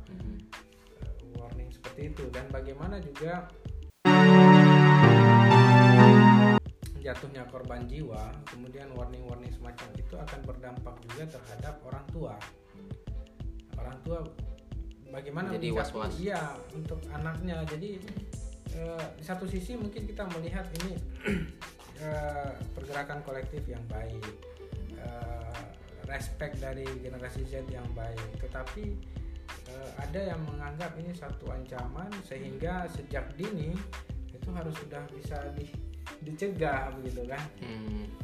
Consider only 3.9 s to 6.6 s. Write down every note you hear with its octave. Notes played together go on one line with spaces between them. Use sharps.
D3 F#3 A#5
D3 F#3 A#5
A#2 G3 A#5
B2 G3 A5
B2 G#3 A#5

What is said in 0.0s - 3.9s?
Mm-hmm. Warning seperti itu dan bagaimana juga